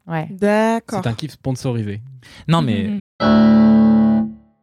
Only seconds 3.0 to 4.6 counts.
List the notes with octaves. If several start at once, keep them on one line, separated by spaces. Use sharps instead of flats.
D2 A2 E5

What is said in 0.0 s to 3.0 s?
Ouais. D'accord. C'est un kiff sponsorisé. Non, mais Mhm.